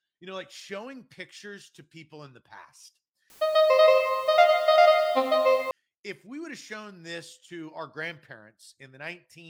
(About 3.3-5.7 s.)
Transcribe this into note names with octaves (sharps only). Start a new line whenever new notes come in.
D#5
D#5
C5
D#5
C5
D#5
F5
D#5
D#5
F5
D#5
C4
D#5
C5